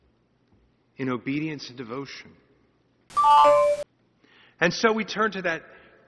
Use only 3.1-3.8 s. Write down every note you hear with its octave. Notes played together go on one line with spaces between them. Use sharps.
D6
A5
D6
C6
D5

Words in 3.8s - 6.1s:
And so we turn to that,